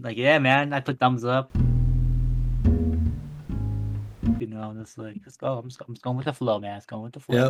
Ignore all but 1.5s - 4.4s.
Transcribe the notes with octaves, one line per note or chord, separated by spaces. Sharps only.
E1 C4
E2 A#3
D3
G#1 C#4
D#2 A#3